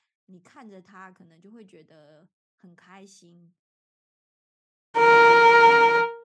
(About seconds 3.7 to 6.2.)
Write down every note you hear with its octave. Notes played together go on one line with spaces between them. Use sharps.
A#4